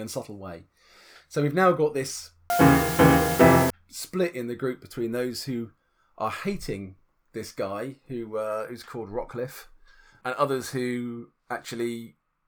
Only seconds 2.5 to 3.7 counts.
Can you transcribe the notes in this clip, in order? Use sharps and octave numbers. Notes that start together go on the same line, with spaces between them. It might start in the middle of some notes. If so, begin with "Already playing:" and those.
Already playing: F5
D#2 C#3 E3
D#2 C#3 E3
F2 C3 E3 E5